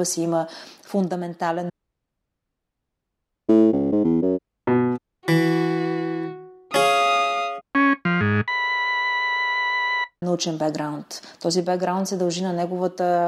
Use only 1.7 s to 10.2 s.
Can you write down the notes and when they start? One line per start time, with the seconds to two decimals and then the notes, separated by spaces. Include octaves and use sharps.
3.49 A2
3.73 C#2
3.92 G#2
4.04 E2
4.22 F#2
4.67 B2
5.28 E3 F#4
6.74 C#4 G#4 F5 D#6
7.75 C#4
8.05 F3
8.21 G#2
8.48 B5